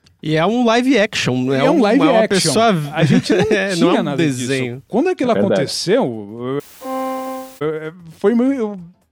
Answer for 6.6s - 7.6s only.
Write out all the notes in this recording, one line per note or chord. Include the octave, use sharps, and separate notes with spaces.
C4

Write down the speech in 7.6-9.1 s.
eh, foi meio,